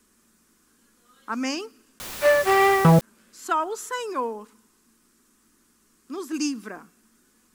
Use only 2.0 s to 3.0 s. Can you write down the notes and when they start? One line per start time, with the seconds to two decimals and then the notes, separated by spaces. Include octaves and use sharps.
2.23 D5
2.45 G4
2.85 E3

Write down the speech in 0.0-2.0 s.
Amém?